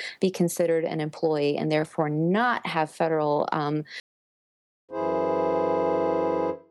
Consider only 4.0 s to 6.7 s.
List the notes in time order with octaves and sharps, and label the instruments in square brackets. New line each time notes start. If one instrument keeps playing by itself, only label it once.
[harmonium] F#2 E3 E4 G#4 C5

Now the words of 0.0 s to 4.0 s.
be considered an employee and therefore not have federal um,